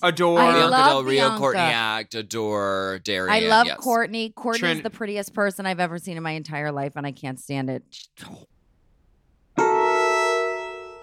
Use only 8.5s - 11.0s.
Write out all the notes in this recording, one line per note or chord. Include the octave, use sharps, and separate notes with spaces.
F#4 A4 A#4 E5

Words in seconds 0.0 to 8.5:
Adore. I Bianca love Del Rio, Bianca. Courtney Act, Adore, Darienne. I love yes. Courtney. Courtney's Trin- the prettiest person I've ever seen in my entire life, and I can't stand it.